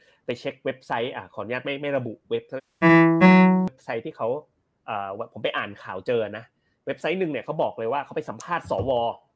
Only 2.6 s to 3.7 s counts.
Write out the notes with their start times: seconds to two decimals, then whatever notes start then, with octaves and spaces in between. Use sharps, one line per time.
2.82 E3
3.21 F#3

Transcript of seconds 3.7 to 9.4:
ไซต์ที่เขาอ่าผมไปอ่านข่าวเจอนะเว็บไซต์หนึ่งเนี่ยเขาบอกเลยว่าเขาไปสัมภาษณ์สว